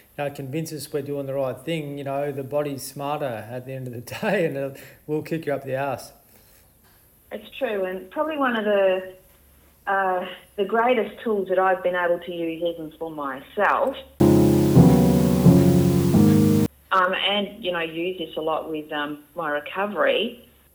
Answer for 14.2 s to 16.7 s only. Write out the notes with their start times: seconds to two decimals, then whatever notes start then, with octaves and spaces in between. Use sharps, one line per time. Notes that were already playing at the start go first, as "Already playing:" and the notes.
Already playing: F2 C#3 F3 G#3 D#4
14.75 D#2 C#3 F#3 B3
15.44 F#2 C#3 F3
16.13 G#2 D#3 A#3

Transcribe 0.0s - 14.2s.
you know, convince us we're doing the right thing, you know, the body's smarter at the end of the day and it will kick you up the ass. It's true, and probably one of the uh, the greatest tools that I've been able to use even for myself